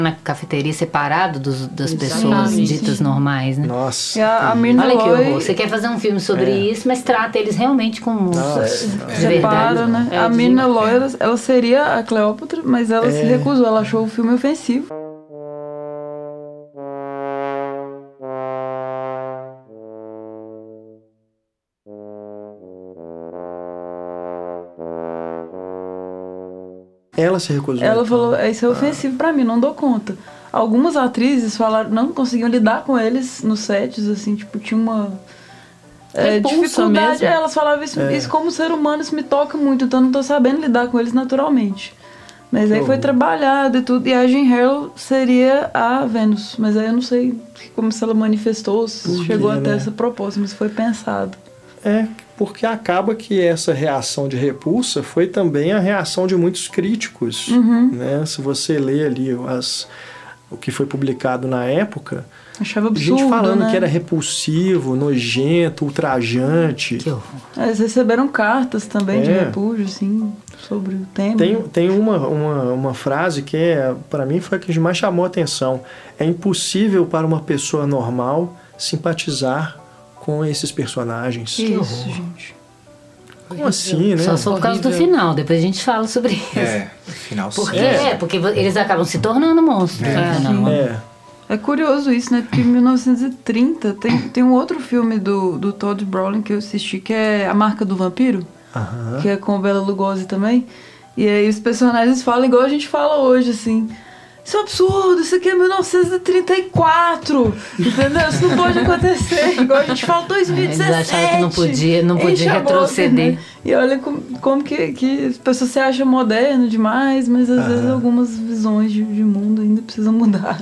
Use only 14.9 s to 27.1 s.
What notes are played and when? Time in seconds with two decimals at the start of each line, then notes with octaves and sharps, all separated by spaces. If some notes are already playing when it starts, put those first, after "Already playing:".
Already playing: D#3
15.30 D3
16.76 C#3
18.21 C3
19.67 A2
21.87 G#2
22.59 F#2
22.95 E2
23.32 F2
24.78 E2
25.52 F#2